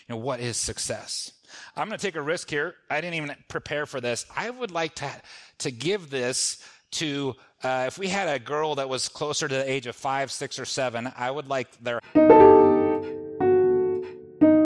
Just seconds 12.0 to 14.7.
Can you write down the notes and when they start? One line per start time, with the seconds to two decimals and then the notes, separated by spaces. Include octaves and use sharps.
12.15 D#4
12.29 A4
12.40 G4
13.40 F#4
14.41 D#4